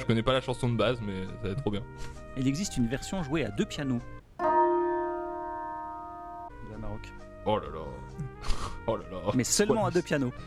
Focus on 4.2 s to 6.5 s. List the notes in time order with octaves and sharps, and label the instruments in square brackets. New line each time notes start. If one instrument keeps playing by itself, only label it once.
[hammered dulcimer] D#4 F4